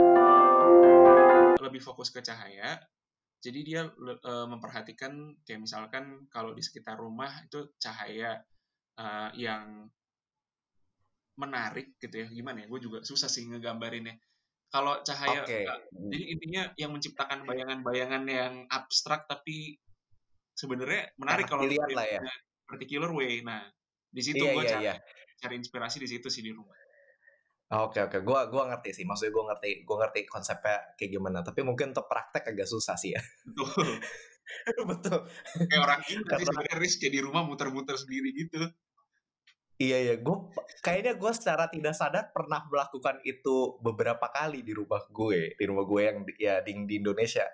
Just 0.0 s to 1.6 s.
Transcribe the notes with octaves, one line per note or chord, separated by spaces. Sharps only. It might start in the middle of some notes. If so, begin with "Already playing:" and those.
Already playing: C3 F3 F5
B3 D5
D5
D#4 C5
F3
C3 C5
B3 G4
G#4
F4 B4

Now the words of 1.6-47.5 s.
lebih fokus ke cahaya jadi dia uh, memperhatikan kayak misalkan kalau di sekitar rumah itu cahaya uh, yang menarik gitu ya. Gimana ya? Gue juga susah sih ngegambarinnya. Kalau cahaya okay. uh, jadi intinya yang menciptakan bayangan-bayangan yang abstrak tapi sebenarnya menarik kalau dilihat lah ya. particular way. Nah di situ iya, gue iya, cari, iya. cari inspirasi di situ sih di rumah Oke oke, gua gua ngerti sih. Maksudnya gua ngerti, gua ngerti konsepnya kayak gimana. Tapi mungkin untuk praktek agak susah sih ya. Betul. Betul. Kayak orang ini Karena... sebenarnya risk kayak di rumah muter-muter sendiri gitu. Iya iya, gue kayaknya gue secara tidak sadar pernah melakukan itu beberapa kali di rumah gue, di rumah gue yang ya di, di Indonesia.